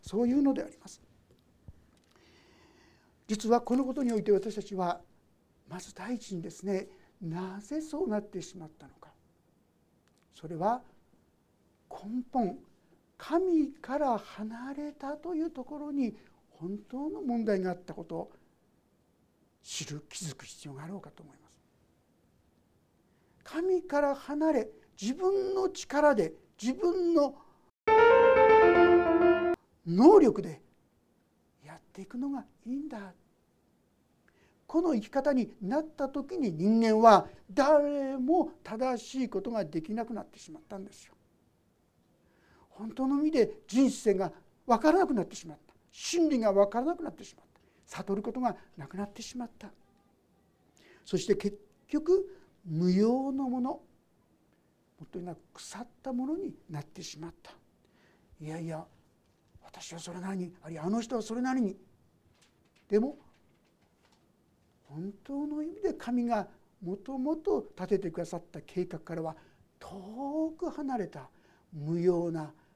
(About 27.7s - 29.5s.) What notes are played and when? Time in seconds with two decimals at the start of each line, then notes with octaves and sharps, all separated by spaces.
27.88 A4
27.98 A#4
28.10 C5
28.23 C5
28.36 A4
28.49 A4
28.62 F4
28.75 F4
28.87 F4
29.05 E4
29.21 F4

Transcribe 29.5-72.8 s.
能力でやっていくのがいいんだ。この生き方になった時に人間は誰も正しいことができなくなってしまったんですよ。本当の意味で人生が分からなくなってしまった。真理が分からなくなってしまった。悟ることがなくなってしまった。そして結局無用のものもっと言うのは腐ったものになってしまった。いやいや私はそれなりにあるいはあの人はそれなりに。でも本当の意味で神がもともと立ててくださった計画からは遠く離れた無用な